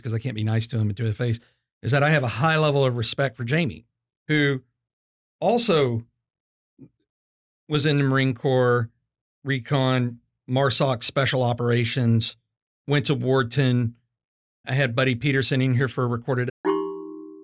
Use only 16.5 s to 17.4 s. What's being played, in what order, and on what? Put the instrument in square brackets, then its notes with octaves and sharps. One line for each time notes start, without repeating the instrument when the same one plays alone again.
[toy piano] D#4 F4 G4 C6 C#6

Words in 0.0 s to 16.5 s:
because I can't be nice to him and to his face, is that I have a high level of respect for Jamie, who also was in the Marine Corps, recon, MARSOC special operations, went to Wharton. I had Buddy Peterson in here for a recorded